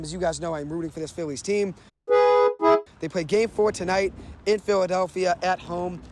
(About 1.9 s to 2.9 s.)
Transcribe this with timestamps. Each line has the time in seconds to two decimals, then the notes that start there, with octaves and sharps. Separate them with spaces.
2.10 G#4 B4
2.62 E4 G#4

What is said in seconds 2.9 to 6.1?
They play Game 4 tonight in Philadelphia at home.